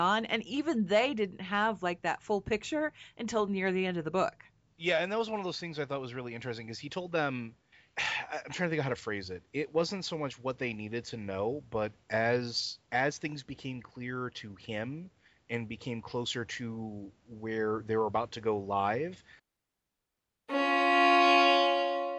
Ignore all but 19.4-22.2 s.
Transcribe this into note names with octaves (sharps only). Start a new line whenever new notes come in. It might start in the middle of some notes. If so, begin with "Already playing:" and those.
C#4 F4